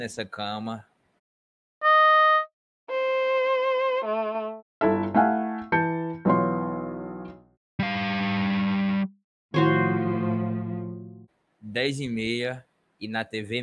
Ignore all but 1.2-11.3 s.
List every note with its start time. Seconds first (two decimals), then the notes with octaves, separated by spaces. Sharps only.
1.84 D#5
2.90 C5
4.05 A3
4.81 G1 E4 A4 E5
5.14 A3 E4 F5 F#5 G#5
5.72 E3 A5 G6 C#7
6.25 B1 E3 B3 F4 C#5 C6
7.79 G3 F5
9.54 A2 D#3 F3 E4 F#4 C5 C#5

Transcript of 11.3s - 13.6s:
10 e meia, e na TV,